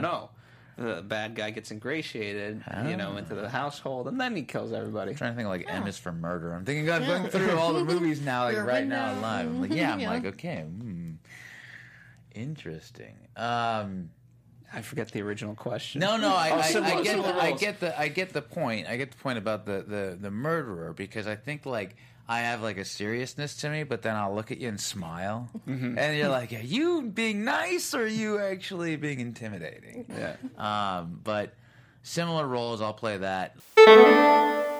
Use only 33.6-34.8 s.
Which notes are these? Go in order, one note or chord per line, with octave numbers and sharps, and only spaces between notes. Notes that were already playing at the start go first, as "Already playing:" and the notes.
A4
A3
B3
D4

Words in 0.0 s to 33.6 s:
no, no. The bad guy gets ingratiated, you know, into the household, and then he kills everybody. I'm trying to think of like M is for murder. I'm thinking I'm going through all the movies now, like right right now now. live. I'm like, yeah, I'm Yeah. like, okay, hmm. interesting. Um, I forget the original question. no, no, I, Oh, I, similar- I get, the, I get the, I get the point. I get the point about the, the, the murderer because I think like I have like a seriousness to me, but then I'll look at you and smile, Mm-hmm. and you're like, are you being nice or are you actually being intimidating? Yeah. Um, but similar roles, I'll play that.